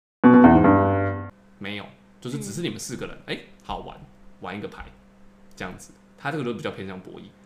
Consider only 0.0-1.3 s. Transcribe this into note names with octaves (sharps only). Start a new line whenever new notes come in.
B2
B2
E2
G#2
G2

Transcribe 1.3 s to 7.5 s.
没有，就是只是你们四个人，哎、好玩，玩一个牌这样子，他这个就比较偏向博弈。